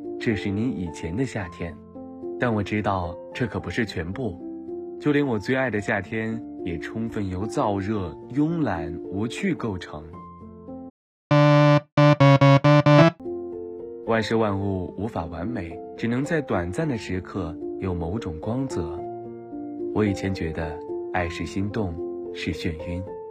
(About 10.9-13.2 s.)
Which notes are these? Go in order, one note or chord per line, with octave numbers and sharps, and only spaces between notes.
D3
D3
C#3
C#3
D3
D3
E3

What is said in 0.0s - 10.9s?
这是你以前的夏天，但我知道这可不是全部。就连我最爱的夏天，也充分由燥热、慵懒、无趣构成。